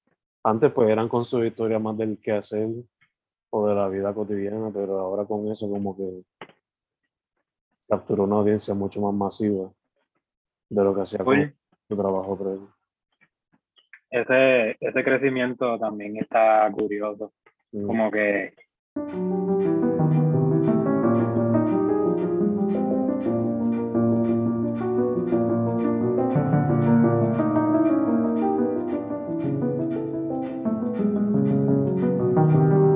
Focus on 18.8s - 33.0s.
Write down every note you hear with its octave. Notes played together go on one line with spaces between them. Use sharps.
D4
F#3
G4
G3
E3
B3
D#3
B3
C3
E3
A3
C#4
A#2
A#2
A#2
D#4
G3
G#4
F3
F3
G#3
G3
C4
C4
D4
A#2
D4
A#3
A#3
A#2
A#2
A#2
A#2
D4
F#4
B3
F3
A#2
A#2
A#3
D4
B2
C4
D3
D3
A#2
A#3
A#2
A3
D#4
D#4
E4
C#4
A#3
D#4
G4
B3
F4
D4
D4
E3
C#3
B3
E4
A4
E4
C4
E4
A3
B3
G#3
G#3
C#3
C#3
C#3
F#3
B3
B2
D#3
C3
G3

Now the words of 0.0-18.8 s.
Antes pues eran con su historia más del hacer o de la vida cotidiana, pero ahora con eso como que capturó una audiencia mucho más masiva de lo que hacía con su trabajo previo ese, ese crecimiento también está curioso. Como que,